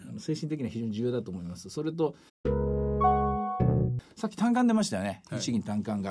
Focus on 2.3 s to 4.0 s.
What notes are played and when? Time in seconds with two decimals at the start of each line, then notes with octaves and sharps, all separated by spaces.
2.45 C#2 G#3 A#4 B4
3.01 F#5 C#6
3.60 D1 D2 B2 D#3 F#3